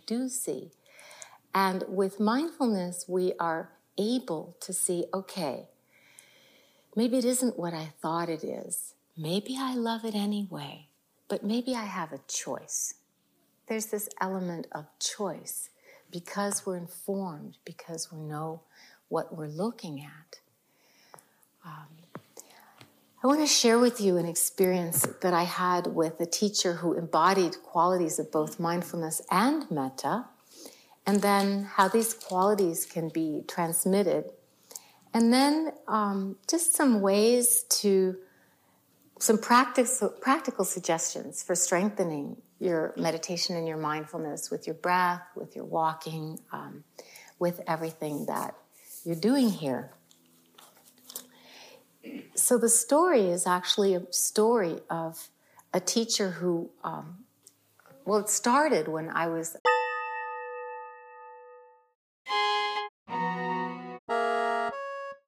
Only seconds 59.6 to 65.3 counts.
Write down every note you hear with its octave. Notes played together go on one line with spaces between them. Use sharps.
B4 A5 D#6 A6 A#6 E7
G#4 C6
F3 B3 F#4 A#5
A#3 G#4 A#4 E5 A#5
C#5